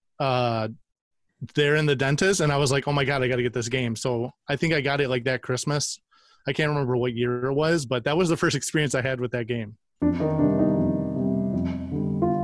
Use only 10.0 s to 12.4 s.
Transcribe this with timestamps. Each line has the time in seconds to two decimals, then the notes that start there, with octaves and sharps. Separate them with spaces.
10.02 F2 D4
10.20 D#3 D#4
10.39 C3 G3 D4
10.59 D#3 D#4
10.77 F2
11.16 C3 G3
11.54 F2
11.92 D3 G3
12.22 F4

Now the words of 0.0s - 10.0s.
Uh, there in the dentist, and I was like, "Oh my god, I got to get this game!" So I think I got it like that Christmas. I can't remember what year it was, but that was the first experience I had with that game.